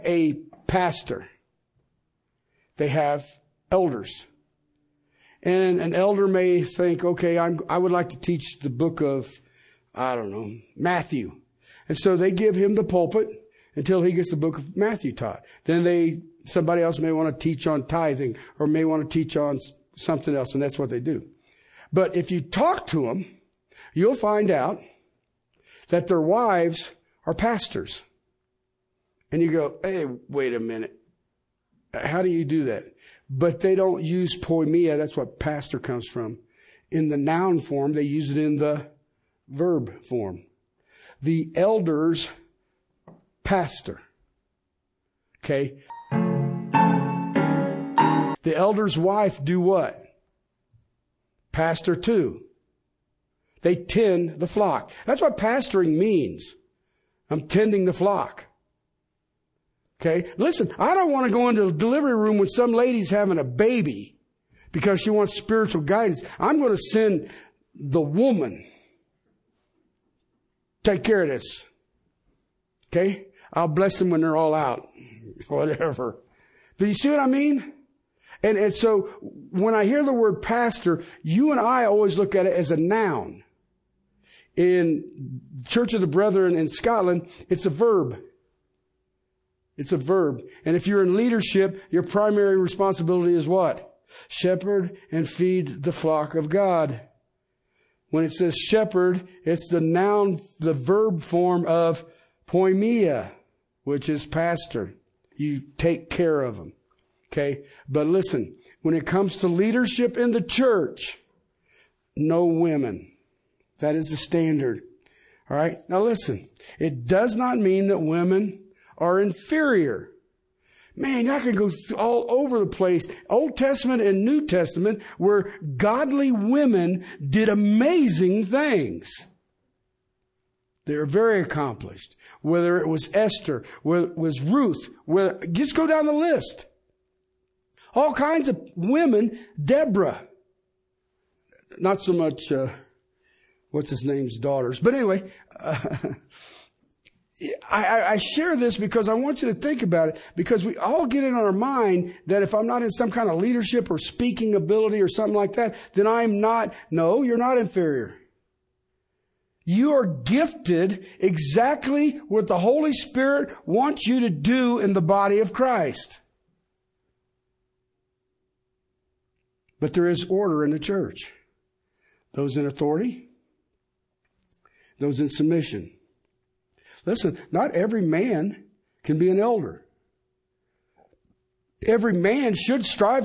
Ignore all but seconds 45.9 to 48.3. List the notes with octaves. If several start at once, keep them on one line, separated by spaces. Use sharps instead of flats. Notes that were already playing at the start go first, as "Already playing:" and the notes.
Already playing: A#5
C#3 F3 A3
C#3 F3 A3 A5
F#2 D#3 G3 A#3 C#4
F#2 D#3 G3 A#3 C#4 A#5